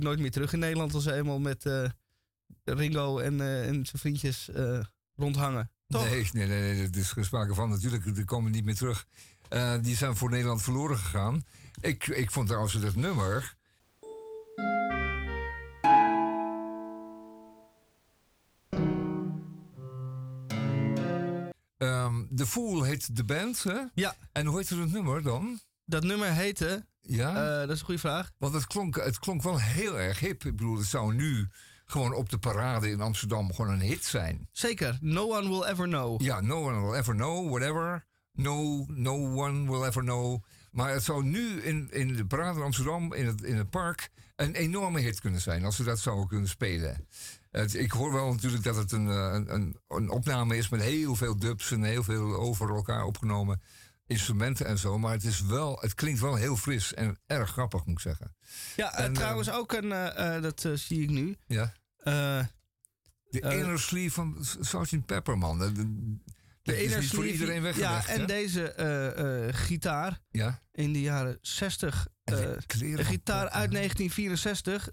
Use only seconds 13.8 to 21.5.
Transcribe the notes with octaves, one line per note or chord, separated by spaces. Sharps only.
A4
G#3 C4 F5
C#2 G4
A#4
A3 E4 G#5
D#3 F#3
C3
A2 C#3
F3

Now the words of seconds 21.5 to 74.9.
ehm The Fool heet de band, hè? Ja, En hoe heet het nummer dan? dat nummer heette... Ja? eh, dat is een goede vraag. Want het klonk, het klonk wel heel erg hip. Ik bedoel, het zou nu gewoon op de parade in Amsterdam gewoon een hit zijn. Zeker. No one will ever know. Ja, no one will ever know, whatever. No, no one will ever know. Maar het zou nu in, in de parade in Amsterdam, in het, in het park, een enorme hit kunnen zijn. Als we dat zouden kunnen spelen. Het, ik hoor wel natuurlijk dat het een, eh, een, een, een opname is met heel veel dubs en heel veel over elkaar opgenomen instrumenten en zo. Maar het, is wel, het klinkt wel heel fris en erg grappig, moet ik zeggen. Ja, eh, En, trouwens ook een... eh, eh, dat eh, zie ik nu. Ja. Eh, De Eh, inner sleeve van Sgt. Pepper, de is niet voor iedereen weggelegd, Ja, en hè? deze eh, eh, gitaar Ja. in de jaren 60. En de eh, een gitaar uit hè? 1964.